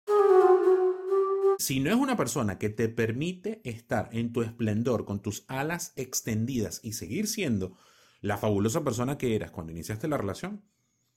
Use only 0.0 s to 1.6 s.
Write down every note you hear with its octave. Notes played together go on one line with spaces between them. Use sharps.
G#4
G4
F#4
F4
F#4
G4
G4